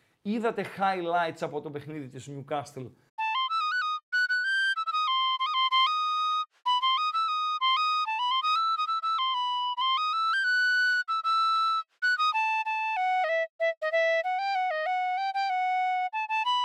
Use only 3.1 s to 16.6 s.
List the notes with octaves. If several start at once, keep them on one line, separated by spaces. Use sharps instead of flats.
A5
C6
E6
D#6
F#6
D#6
F#6
F#6
G6
E6
E6
D#6
C6
C6
D#6
C6
C6
D#6
B5
C6
D#6
E6
D#6
C6
D#6
A5
B5
C6
D#6
E6
D#6
E6
E6
C6
B5
B5
C6
D#6
E6
G6
F#6
E6
E6
F#6
D#6
A5
A5
F#5
D#5
E5
E5
D#5
E5
F#5
G5
F#5
D#5
F#5
G5
G5
F#5
A5
A5
B5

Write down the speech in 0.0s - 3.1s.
είδατε highlights από το παιχνίδι της Newcastle